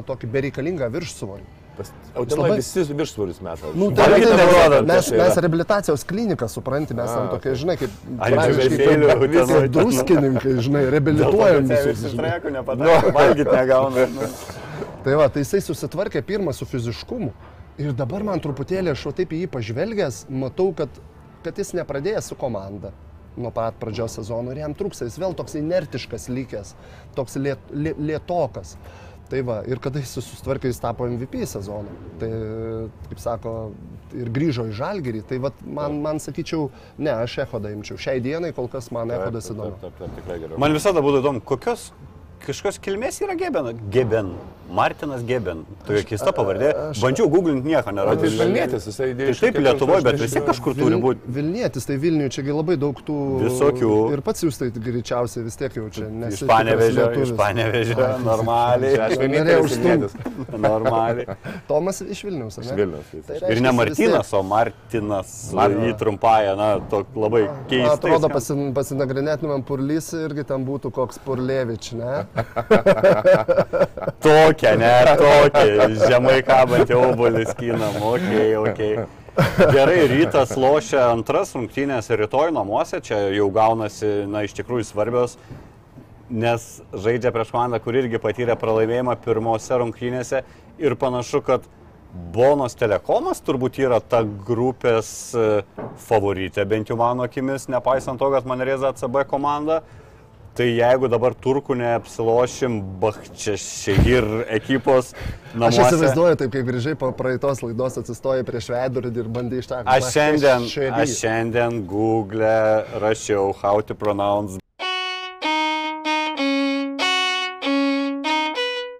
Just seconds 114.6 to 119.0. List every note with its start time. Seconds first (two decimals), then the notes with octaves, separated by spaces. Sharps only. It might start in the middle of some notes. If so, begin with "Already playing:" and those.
114.80 F#4
115.42 D#4
116.05 D#4
116.36 C#4
116.99 F#4
117.61 C#4
118.24 D#4
118.56 B4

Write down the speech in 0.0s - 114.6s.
tokį bereikalingą viršsvorį. Pas- O ten labai- visi viršsvorius metai. Nu, tai tai, tai, nurodo, mes, tai mes rehabilitacijos kliniką supranti, mes A, tokie, žinai, kaip ten. druskininkai, žinai, reabilituojam visus. žinai. Strekų nepadaro, valgyti negauna. nu. Tai va, tai jisai susitvarkė pirmą su fiziškumu. Ir dabar man truputėlį aš taip į jį pažvelgęs, matau, kad, kad jis nepradėjęs su komanda nuo pat pradžios sezono ir jam trūksta, jis vėl toks inertiškas likęs, toks liet, li, lietokas. Tai va, ir kada jis susitvarkė, jis tapo MVP sezoną. Tai, kaip sako, ir grįžo į žalgerį. Tai va, man, man sakyčiau, ne, aš ehodą imčiau. Šiai dienai kol kas man ehodas įdomu. Man visada būtų įdomu, kokios kažkokios kilmės yra Geben. Geben. Martinas Geben. Tokia keista pavardė. Bandžiau googlinti nieko, neradau. jis Vilnietis, jisai Tai idėjų. taip Lietuvoje, bet vis tiek kažkur turi Vil- būti. Vilnietis, tai Vilniuje čiagi labai daug tų Visokių. Ir pats jūs tai greičiausiai vis tiek jau čia nes. Iš Panevežio, iš Panevežio, normaliai. Aš Norėjau vienintelis užstumt. Vilnietis. Normaliai. Tomas iš Vilniaus, ar Iš ne? Vilniaus. jis. Tai Ir reiškiasi ne Martinas, o Martinas. Jį trumpąją, na, to labai keista. Atrodo, pasin, pasinagrinėtumėm Purlys irgi ten būtų koks Purlevič, ne? Tokia, ne, tokia. Žemai kabantį obolį skinam. Ok, ok. Gerai, rytas lošia antras rungtynės rytoj namuose. Čia jau gaunasi, na, iš tikrųjų svarbios, nes žaidžia prieš komandą, kur irgi patyrė pralaimėjimą pirmose rungtynėse. Ir panašu, kad Bonos Telekomas turbūt yra ta grupės e, favoritė, bent jau mano akimis, nepaisant to, kad man rėza ACB komanda. Tai jeigu dabar turkų neapsilošim, Bahčešir ekipos Aš namuose. įsivaizduoju, taip kaip grįžai po praeitos laidos atsistojai prieš veidrodį ir bandai ištarti. Aš šiandien, aš šiandien Google rašiau how to pronounce